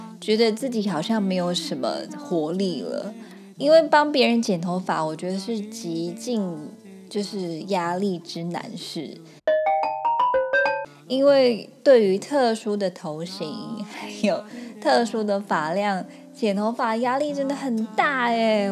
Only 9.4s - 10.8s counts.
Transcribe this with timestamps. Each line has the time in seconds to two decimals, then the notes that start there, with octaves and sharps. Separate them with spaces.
9.47 D#5
9.66 G5
9.83 A5
10.05 A#5
10.20 B5
10.34 C5
10.53 C#5
10.66 A5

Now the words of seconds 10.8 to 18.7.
因为对于特殊的头型还有特殊的发量，剪头发压力真的很大哎！